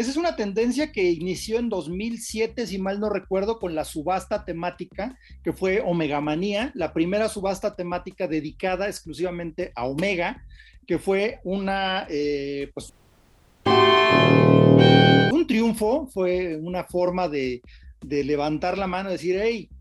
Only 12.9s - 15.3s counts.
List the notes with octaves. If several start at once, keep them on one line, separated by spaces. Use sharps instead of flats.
A3 F#4 G4 C6
D#1 C#3
F#4 G5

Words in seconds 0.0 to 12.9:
esa es una tendencia que inició en 2007, si mal no recuerdo, con la subasta temática, que fue Omega Manía, la primera subasta temática dedicada exclusivamente a Omega, que fue una, eh, pues